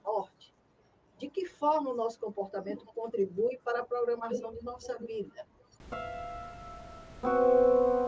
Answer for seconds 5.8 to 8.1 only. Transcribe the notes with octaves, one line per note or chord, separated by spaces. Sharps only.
E5 F5
B3 C4 F#4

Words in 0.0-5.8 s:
morte? De que forma o nosso comportamento contribui para a programação de nossa vida?